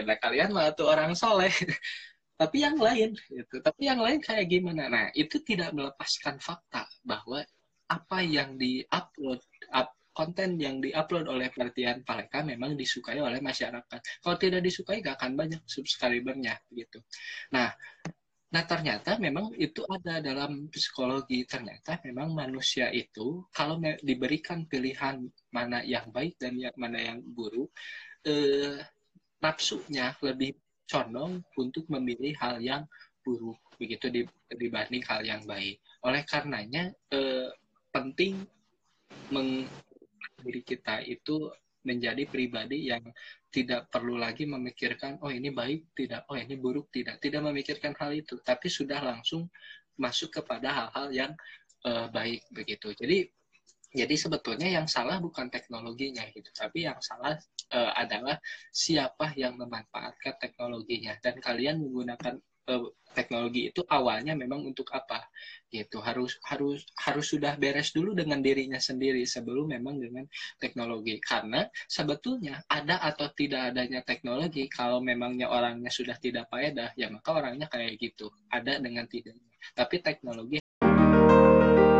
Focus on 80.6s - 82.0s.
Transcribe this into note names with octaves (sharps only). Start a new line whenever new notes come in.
D#2 D#3 G3 A#3
D#4
A#4
C5
C5
A#4
G4